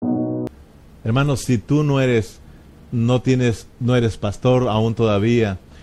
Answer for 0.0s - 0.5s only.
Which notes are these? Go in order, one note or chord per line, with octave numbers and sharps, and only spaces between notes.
B2 F#3 B3 D#4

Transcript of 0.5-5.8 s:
hermano, si tú no eres no tienes, no eres pastor aún todavía,